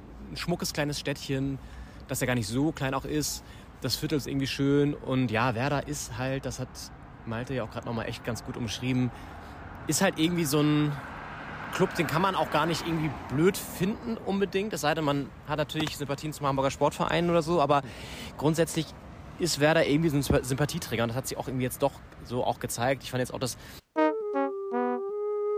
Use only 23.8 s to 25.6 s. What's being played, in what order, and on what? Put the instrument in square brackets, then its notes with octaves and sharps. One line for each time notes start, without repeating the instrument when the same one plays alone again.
[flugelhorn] D#4 [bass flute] A#4
[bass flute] A4
G#4
[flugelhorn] C#4 [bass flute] G4
[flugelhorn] B3
[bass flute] G#4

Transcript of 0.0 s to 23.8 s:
ein schmuckes kleines Städtchen, das ja gar nicht so klein auch ist. Das Viertel ist irgendwie schön und ja, Werder ist halt, das hat Malte ja auch gerade nochmal echt ganz gut umschrieben, ist halt irgendwie so ein Club, den kann man auch gar nicht irgendwie blöd finden unbedingt. Es sei denn, man hat natürlich Sympathien zum Hamburger Sportverein oder so, aber grundsätzlich ist Werder irgendwie so ein Sympathieträger und das hat sich auch irgendwie jetzt doch so auch gezeigt. Ich fand jetzt auch, dass